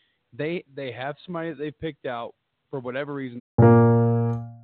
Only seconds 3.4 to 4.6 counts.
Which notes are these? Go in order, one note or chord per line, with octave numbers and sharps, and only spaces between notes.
A#2 A#3